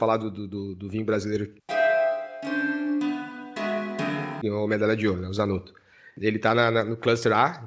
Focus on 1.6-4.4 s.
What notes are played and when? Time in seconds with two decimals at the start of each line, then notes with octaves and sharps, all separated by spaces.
1.69 G#4 C5 E5 F5 G5
2.42 C#4 D4 C5
3.01 B3
3.56 G#3 B3 F#4 G#4 E5
3.98 D3 E3 F#3 A#3 C4 G#4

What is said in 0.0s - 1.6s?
falar do, do, do vinho brasileiro que